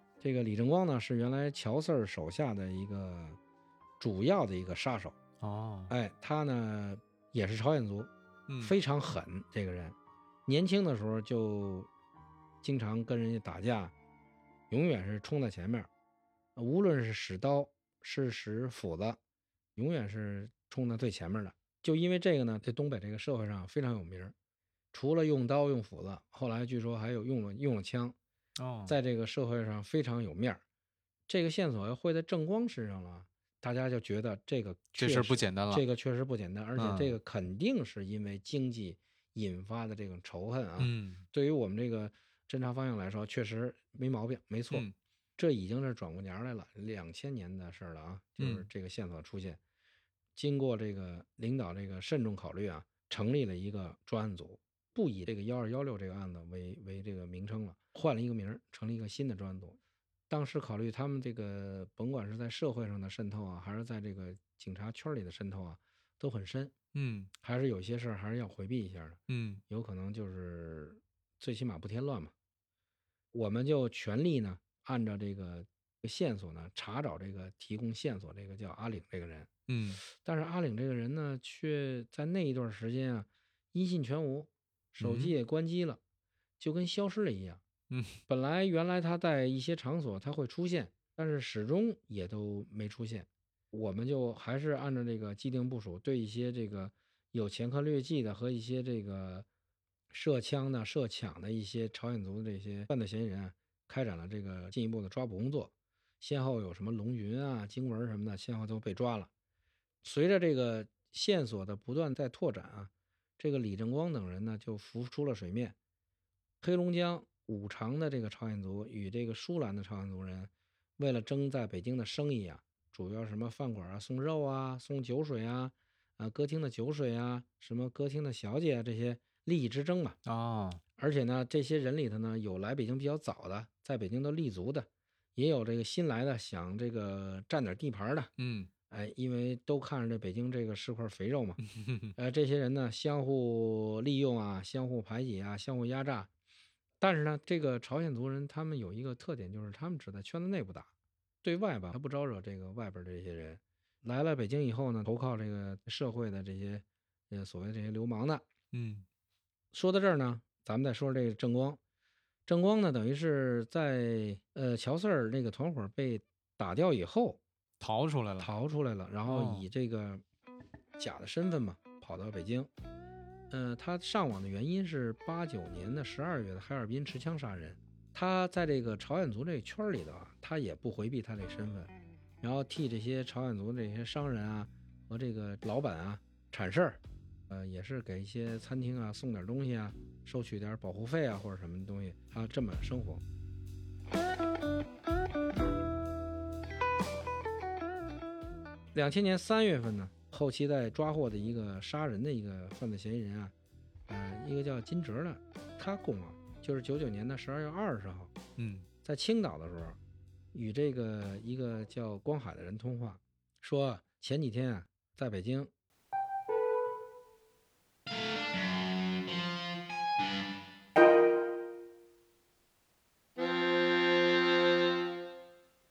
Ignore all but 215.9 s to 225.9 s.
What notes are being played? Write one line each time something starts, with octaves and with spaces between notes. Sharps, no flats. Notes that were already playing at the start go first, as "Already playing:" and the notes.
G5
A4 B4
A3 F5
D4
F#2
F3
G#5
G2 D4
F4 A#4 D#5 G5
F3 C4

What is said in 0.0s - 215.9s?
这个李正光呢是原来乔四儿手下的一个主要的一个杀手。哦，哎，他呢也是朝鲜族，嗯非常狠。这个人年轻的时候就经常跟人家打架，永远是冲在前面，无论是使刀是使斧子，永远是冲在最前面的。就因为这个呢，在东北这个社会上非常有名儿。除了用刀用斧子，后来据说还有用了用了枪，哦，在这个社会上非常有面儿。这个线索要汇在正光身上了，大家就觉得这个这事儿确实不简单了。这个确实不简单，而且嗯这个肯定是因为经济引发的这种仇恨啊。嗯对于我们这个侦查方向来说，确实没毛病，没错。嗯这已经是转过年儿来了，两千年的事儿了啊，就是嗯这个线索出现。经过这个领导这个慎重考虑啊，成立了一个专案组，不以这个幺二幺六这个案子为为这个名称了，换了一个名儿，成立一个新的专案组。当时考虑他们这个甭管是在社会上的渗透啊，还是在这个警察圈里的渗透啊，都很深，嗯还是有些事儿还是要回避一下的。嗯有可能就是最起码不添乱嘛。我们就全力呢，按照这个线索呢，查找这个提供线索这个叫阿岭这个人。嗯但是阿岭这个人呢，却在那一段时间啊，音信全无，手机也关机了，就跟消失了一样。嗯，本来原来他在一些场所他会出现，但是始终也都没出现。我们就还是按照这个既定部署，对一些这个有前科劣迹的和一些这个涉枪的、涉抢的一些朝鲜族的这些犯罪嫌疑人啊，开展了这个进一步的抓捕工作。先后有什么龙云啊、经文什么的，先后都被抓了。随着这个线索的不断在拓展啊，这个李正光等人呢就浮出了水面。黑龙江五常的这个朝鲜族与这个舒兰的朝鲜族人，为了争在北京的生意啊，主要什么饭馆啊送肉啊、送酒水啊，啊歌厅的酒水啊，什么歌厅的小姐啊这些利益之争嘛。哦，而且呢，这些人里头呢，有来北京比较早的，在北京都立足的，也有这个新来的想这个占点地盘的。嗯哎，因为都看着这北京这个是块肥肉嘛，呃，这些人呢相互利用啊，相互排挤啊，相互压榨。但是呢，这个朝鲜族人他们有一个特点，就是他们只在圈子内部打，对外吧他不招惹这个外边的这些人。来了北京以后呢，投靠这个社会的这些呃所谓这些流氓的。嗯说到这儿呢，咱们再说说这个郑光。郑光呢，等于是在呃乔四儿那个团伙被打掉以后，逃出来了，逃出来了，然后哦以这个假的身份嘛，跑到北京。呃，他上网的原因是八九年的十二月的哈尔滨持枪杀人。他在这个朝鲜族这个圈儿里头啊，他也不回避他这个身份，然后替这些朝鲜族这些商人啊和这个老板啊铲事儿，呃，也是给一些餐厅啊送点东西啊，收取点保护费啊或者什么东西，他这么生活。两千年三月份呢，后期在抓获的一个杀人的一个犯罪嫌疑人啊，呃，一个叫金哲的，他供啊，就是九九年的十二月二十号，嗯在青岛的时候，与这个一个叫光海的人通话，说前几天啊，在北京